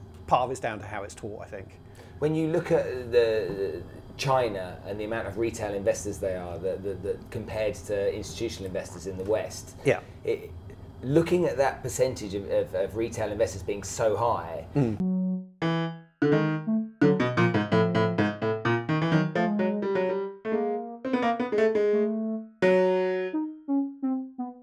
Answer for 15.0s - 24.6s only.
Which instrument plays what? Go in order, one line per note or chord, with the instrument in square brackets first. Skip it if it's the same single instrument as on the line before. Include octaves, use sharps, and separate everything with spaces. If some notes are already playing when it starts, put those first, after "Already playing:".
Already playing: [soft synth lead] F#3
[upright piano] E3
D3
[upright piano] D#3 [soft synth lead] G#3
[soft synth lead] A3
[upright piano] D3 [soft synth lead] F#3
[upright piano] B2
[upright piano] A#2 [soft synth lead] F3
[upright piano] G#2
[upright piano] A2 [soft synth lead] F3
[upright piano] A2
G#2
A2
A#2
D#3
E3
[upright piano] D#3 [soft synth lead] F#3
[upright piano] F3 [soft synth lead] A3
[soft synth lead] G#3
[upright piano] F#3
G3
F#3
G3
A3
[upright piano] G#3 [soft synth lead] A#3
[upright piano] C4
B3
A#3
B3
G#3
A3
G#3
[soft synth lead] A3
[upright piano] F#3
[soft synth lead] D#4
C#4
C4
B3